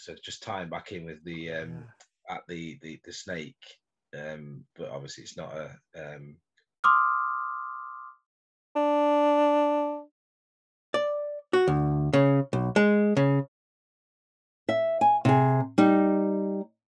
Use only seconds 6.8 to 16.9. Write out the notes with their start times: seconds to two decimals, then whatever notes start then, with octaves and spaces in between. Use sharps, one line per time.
6.84 C6 D6 D#6 F6
8.76 D4
10.94 D5
11.53 F#4
11.68 D2
12.13 C#3
12.53 B1
12.76 G#3
13.17 C#3
14.69 E5
15.01 G#5
15.25 C3 G#4
15.78 G3 D#4